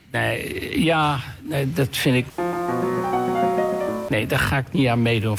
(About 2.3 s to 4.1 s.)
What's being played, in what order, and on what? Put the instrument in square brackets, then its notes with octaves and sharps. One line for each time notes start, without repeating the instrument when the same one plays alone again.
[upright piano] F3
F3
B2
F#3
F#3
G5
B2 F#5
F#3
F5
F#3
F#3 D#5
F#3
D5
A2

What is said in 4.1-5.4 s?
Nee, daar ga ik niet aan meedoen.